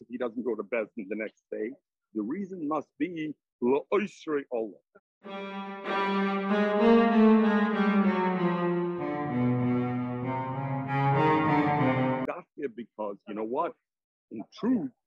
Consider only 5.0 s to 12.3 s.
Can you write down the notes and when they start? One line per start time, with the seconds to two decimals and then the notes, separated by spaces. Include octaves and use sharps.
5.25 G3
5.86 G3
6.49 G#3
6.80 A#3
7.11 A3
7.42 G#3
7.74 G3
8.05 F#3
8.36 F3
8.98 D3
9.29 B2
9.60 B2
10.22 C3
10.54 C#3
10.85 C#3
11.15 D#3
11.47 D3
11.79 C3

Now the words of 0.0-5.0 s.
if he doesn't go to Bezdin the next day? The reason must be because